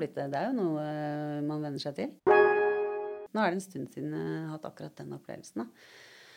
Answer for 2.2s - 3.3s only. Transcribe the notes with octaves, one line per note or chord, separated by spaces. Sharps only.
F#4 G#4 D#5 G#5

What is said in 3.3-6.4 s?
Nå er det en stund siden jeg har hatt akkurat den opplevelsen, da.